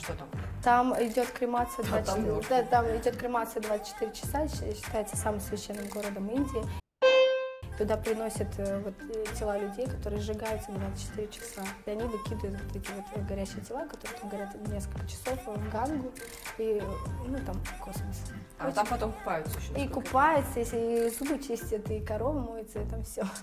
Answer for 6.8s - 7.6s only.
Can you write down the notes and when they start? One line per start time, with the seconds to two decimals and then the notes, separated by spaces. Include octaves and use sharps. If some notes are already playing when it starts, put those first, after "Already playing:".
7.03 C5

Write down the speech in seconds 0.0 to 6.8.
что там? Там идет кремация А там 24, можно. да, там идет кремация 24 часа, считается самым священным городом Индии.